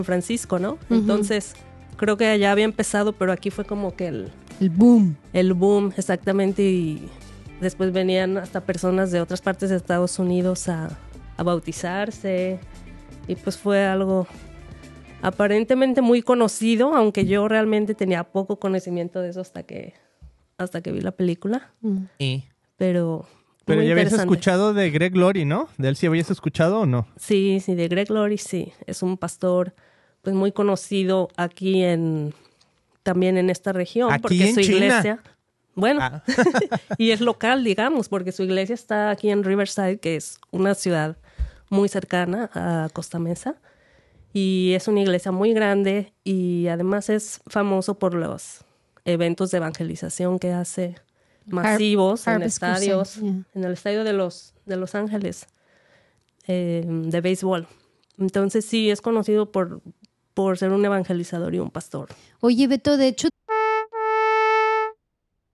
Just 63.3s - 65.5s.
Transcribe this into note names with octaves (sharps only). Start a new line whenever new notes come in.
A4
A4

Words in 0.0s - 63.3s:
Francisco, ¿no? Entonces, creo que allá había empezado, pero aquí fue como que el, El boom. el boom exactamente y después venían hasta personas de otras partes de Estados Unidos a, a bautizarse y pues fue algo aparentemente muy conocido, aunque yo realmente tenía poco conocimiento de eso hasta que hasta que vi la película, Mm. Y... pero Pero muy ya habías escuchado de Greg Glory, ¿no? ¿De él sí habías escuchado o no? Sí, sí, de Greg Laurie, sí. Es un pastor pues muy conocido aquí en también en esta región Aquí porque en su China. iglesia bueno, Ah. y es local, digamos, porque su iglesia está aquí en Riverside, que es una ciudad muy cercana a Costa Mesa. Y es una iglesia muy grande y además es famoso por los eventos de evangelización que hace masivos en Crusade, estadios, yeah. en el estadio de los, de Los Ángeles eh, de béisbol. Entonces sí, es conocido por, por ser un evangelizador y un pastor. Oye, Beto, de hecho